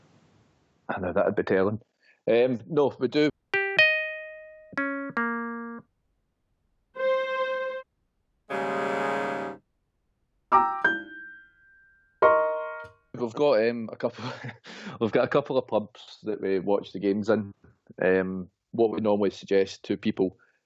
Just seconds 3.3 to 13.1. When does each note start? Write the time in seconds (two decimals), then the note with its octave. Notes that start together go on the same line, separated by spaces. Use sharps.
3.54 G4
3.79 D#5
4.78 C#4
5.17 A#3
6.98 C5
8.50 D#2 G#2 C#3 G3 G#3
10.52 G5 A#5 D6 E6
10.84 G6
12.22 A#4 D#5 C6 C#6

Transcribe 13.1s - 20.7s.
We've got um, a couple. we've got a couple of pubs that we watch the games in. Um, what we normally suggest to people,